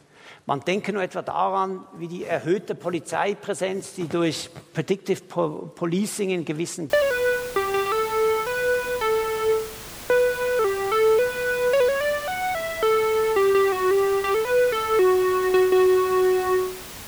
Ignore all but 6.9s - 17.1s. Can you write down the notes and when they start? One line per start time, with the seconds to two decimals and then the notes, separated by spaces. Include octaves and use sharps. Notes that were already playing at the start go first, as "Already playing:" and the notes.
6.93 D5
7.02 C#5
7.10 B4
7.56 G4
7.74 G4
7.86 G4
7.92 A4
8.47 B4
9.01 A4
10.10 B4
10.59 A4
10.64 G4
10.92 A4
11.19 B4
11.73 C#5
11.80 B4
11.88 C#5
12.01 D5
12.28 F#5
12.55 E5
12.83 A4
13.36 G4
13.55 G4
13.72 F#4
13.91 G4
14.24 G4
14.34 A4
14.45 B4
14.72 A4
14.99 F#4
15.54 F#4
15.72 F#4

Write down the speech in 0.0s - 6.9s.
Man denke nur etwa daran, wie die erhöhte Polizeipräsenz, die durch Predictive Policing in gewissen